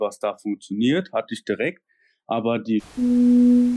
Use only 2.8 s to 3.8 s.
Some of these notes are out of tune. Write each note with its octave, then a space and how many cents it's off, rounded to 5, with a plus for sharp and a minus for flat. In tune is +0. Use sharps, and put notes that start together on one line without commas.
B3 -15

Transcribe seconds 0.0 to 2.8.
was da funktioniert, hatte ich direkt. Aber die